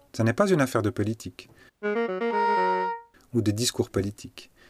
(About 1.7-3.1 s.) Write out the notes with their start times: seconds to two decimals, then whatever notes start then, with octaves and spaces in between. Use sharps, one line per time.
1.83 G#3
1.95 A#3
2.08 F#3
2.21 A#3
2.32 G#3 A#4
2.47 G#3
2.57 F#3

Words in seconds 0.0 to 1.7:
Ce n'est pas une affaire de politique